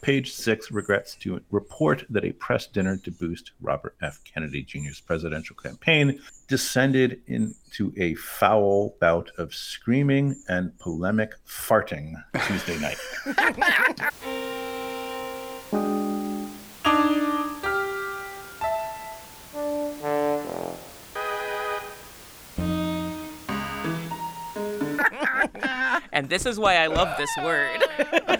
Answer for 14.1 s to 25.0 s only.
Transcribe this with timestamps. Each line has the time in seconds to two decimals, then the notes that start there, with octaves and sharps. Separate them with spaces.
14.21 C4 A#4
15.73 G#3 D4 F#4 G5 D#6
16.85 D4 D#4 D6 D#6 G#6 F7
17.63 G4 F6
18.61 E5 A5
19.54 D4
20.02 D3
20.43 F1
21.15 G#4 B4 D#5 G5
22.58 F2 D#4
23.49 C#2
23.84 E3
24.11 A#5
24.56 G#3
24.81 D3